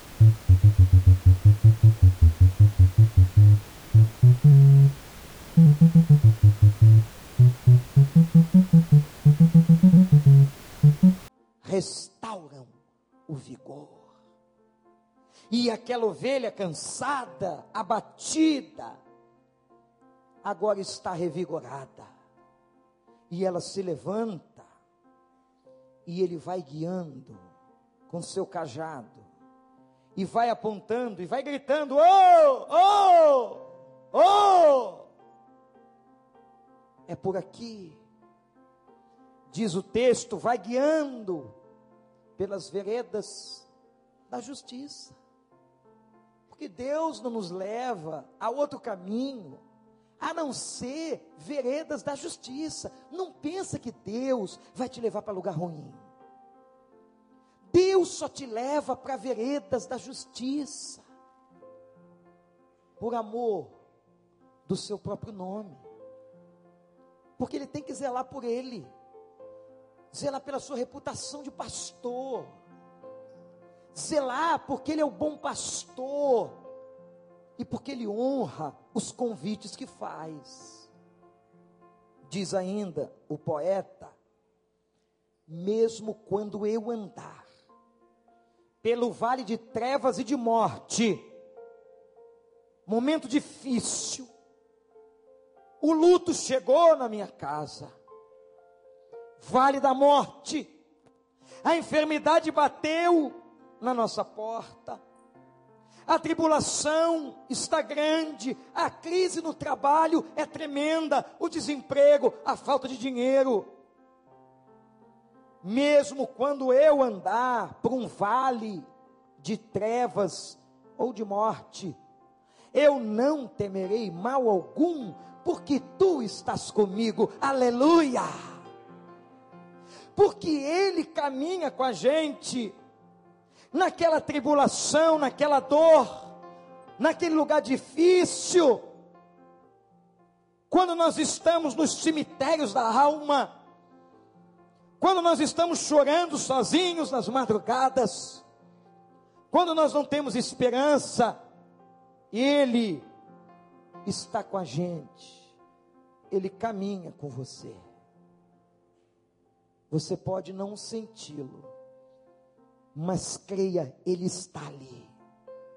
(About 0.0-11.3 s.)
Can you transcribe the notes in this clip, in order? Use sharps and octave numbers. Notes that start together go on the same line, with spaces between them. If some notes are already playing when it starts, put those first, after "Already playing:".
A2
F#2
G#2
F#2
F#2
F#2
F#2
G#2
A2
A2
F#2
E2
F#2
G#2
F#2
A2
F#2
G#2
A2
B2
D3
C#3
E3
D3
E3
E3
D3
A2
G#2
G#2
A2
B2
B2
C#3
E3
E3
F#3
E3
D3
D3
E3
E3
E3
F#3
E3
F#3
D3
C#3
D3
F#3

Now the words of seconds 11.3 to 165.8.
restauram o vigor. E aquela ovelha cansada, abatida, agora está revigorada. E ela se levanta, e ele vai guiando com seu cajado, e vai apontando, e vai gritando: Oh, oh! Oh! É por aqui. Diz o texto, vai guiando pelas veredas da justiça. Porque Deus não nos leva a outro caminho, a não ser veredas da justiça. Não pensa que Deus vai te levar para lugar ruim. Deus só te leva para veredas da justiça. Por amor do seu próprio nome. Porque ele tem que zelar por ele, zelar pela sua reputação de pastor, zelar porque ele é o bom pastor e porque ele honra os convites que faz. Diz ainda o poeta: mesmo quando eu andar pelo vale de trevas e de morte, momento difícil, o luto chegou na minha casa. Vale da morte. A enfermidade bateu na nossa porta. A tribulação está grande, a crise no trabalho é tremenda, o desemprego, a falta de dinheiro. Mesmo quando eu andar por um vale de trevas ou de morte, eu não temerei mal algum, porque tu estás comigo, aleluia. Porque Ele caminha com a gente, naquela tribulação, naquela dor, naquele lugar difícil. Quando nós estamos nos cemitérios da alma, quando nós estamos chorando sozinhos nas madrugadas, quando nós não temos esperança, Ele está com a gente. Ele caminha com você. Você pode não senti-lo, mas creia, Ele está ali.